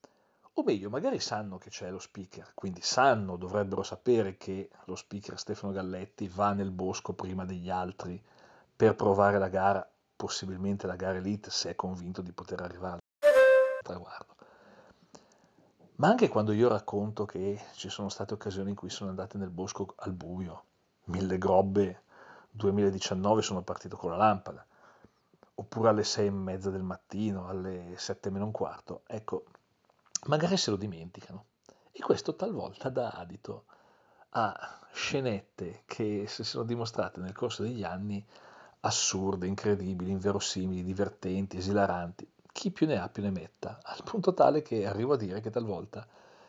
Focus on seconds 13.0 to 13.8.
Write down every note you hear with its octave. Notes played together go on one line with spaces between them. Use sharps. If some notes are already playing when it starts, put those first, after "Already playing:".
D5
C5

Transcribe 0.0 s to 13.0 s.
O meglio, magari sanno che c'è lo speaker, quindi sanno, dovrebbero sapere che lo speaker Stefano Galletti va nel bosco prima degli altri per provare la gara, possibilmente la gara elite, se è convinto di poter arrivare al